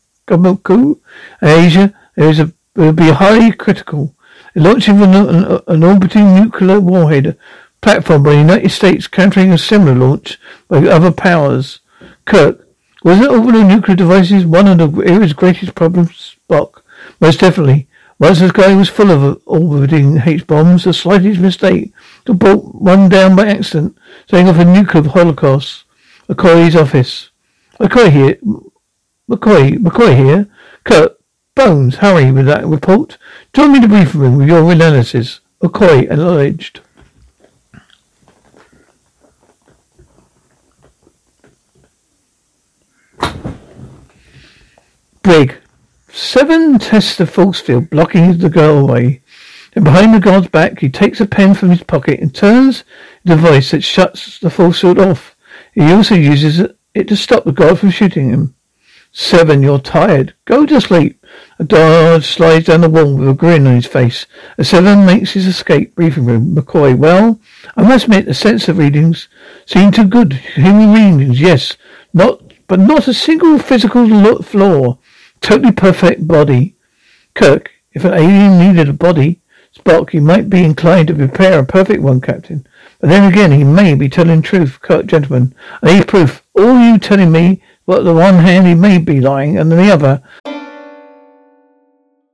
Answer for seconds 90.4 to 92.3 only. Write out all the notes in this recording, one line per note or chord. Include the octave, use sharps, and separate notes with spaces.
B3 C#4 D4